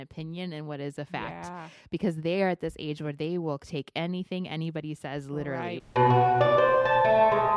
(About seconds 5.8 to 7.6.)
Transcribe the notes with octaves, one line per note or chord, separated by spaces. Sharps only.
B2
F#4
D5
C5
A5
A3
G#3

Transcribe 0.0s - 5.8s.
opinion and what is a fact. Yeah. Because they are at this age where they will take anything anybody says literally.